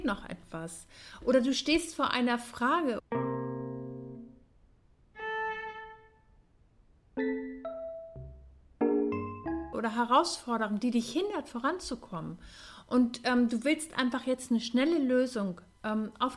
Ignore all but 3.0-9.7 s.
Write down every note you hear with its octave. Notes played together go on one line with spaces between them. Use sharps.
C3 A#3
A4
C4 A4 A6 B6
E5
C2
A#3 D4 F#4 G#4 A#4
G2 C6 E7
C#2 E4 G#5